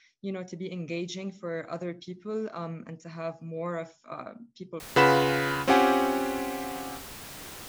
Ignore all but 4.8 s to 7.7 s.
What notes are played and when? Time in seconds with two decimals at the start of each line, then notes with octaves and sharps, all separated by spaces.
4.96 C#3 F4 B4 F#5 B5 E7
5.68 C4 C#4 F4 G4 F#5 G#5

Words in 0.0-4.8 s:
you know to be engaging for other people um, and to have more of uh, people